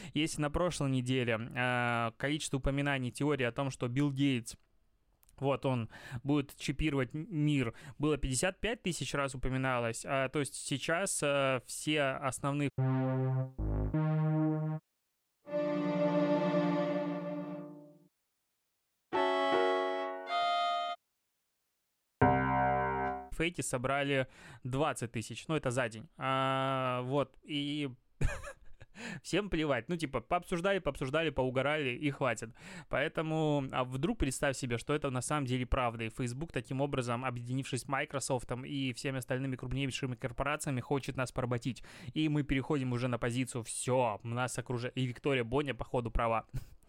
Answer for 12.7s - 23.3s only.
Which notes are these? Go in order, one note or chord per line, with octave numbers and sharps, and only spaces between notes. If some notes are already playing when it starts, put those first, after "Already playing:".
C3
G#1
D#3
D#3 F3 F#3 D4
C#4 F#4 E5 A5
F#4 A#4
D#5 F5
C2